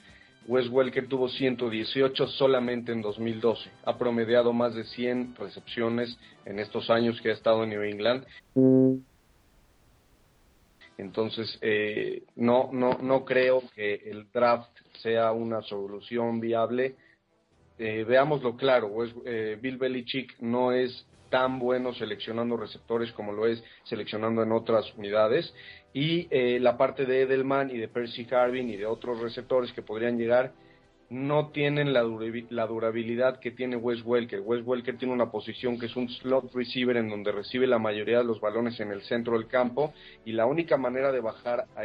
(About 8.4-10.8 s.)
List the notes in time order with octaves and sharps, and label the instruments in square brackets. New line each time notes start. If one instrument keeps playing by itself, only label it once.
[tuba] C3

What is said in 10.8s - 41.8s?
Entonces, eh, no, no, no creo que el draft sea una solución viable. Eh, veámoslo claro, eh, Bill Belichick no es tan bueno seleccionando receptores como lo es seleccionando en otras unidades. Y la parte de Edelman y de Percy Harvin y de otros receptores que podrían llegar no tienen la, durabilidad que tiene Wes Welker. Wes Welker tiene una posición que es un slot receiver en donde recibe la mayoría de los balones en el centro del campo y la única manera de bajar a